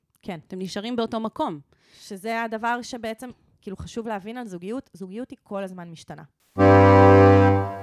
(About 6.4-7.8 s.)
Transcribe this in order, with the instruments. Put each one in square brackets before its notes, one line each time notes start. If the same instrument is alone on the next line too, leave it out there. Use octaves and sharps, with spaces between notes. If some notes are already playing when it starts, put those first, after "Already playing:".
[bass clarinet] G2 [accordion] G3 C4 G4